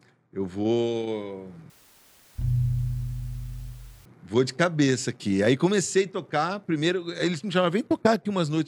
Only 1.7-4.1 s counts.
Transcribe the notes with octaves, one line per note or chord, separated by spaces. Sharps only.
F#1 B2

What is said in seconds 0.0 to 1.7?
Eu vou.